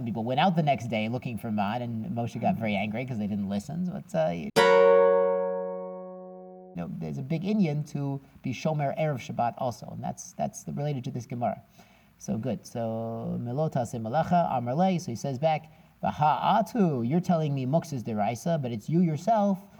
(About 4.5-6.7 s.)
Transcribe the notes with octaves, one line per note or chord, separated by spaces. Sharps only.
F#3 A#4 C#5 F#5 B5